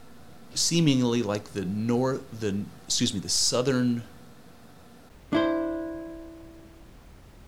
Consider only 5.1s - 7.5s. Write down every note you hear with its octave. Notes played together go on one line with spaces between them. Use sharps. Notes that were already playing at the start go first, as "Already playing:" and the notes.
D4 E4 C5